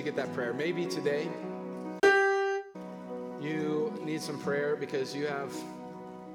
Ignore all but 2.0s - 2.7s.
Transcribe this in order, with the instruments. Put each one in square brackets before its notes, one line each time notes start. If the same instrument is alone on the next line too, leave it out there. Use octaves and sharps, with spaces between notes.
[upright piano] G4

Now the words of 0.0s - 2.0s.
to get that prayer. Maybe today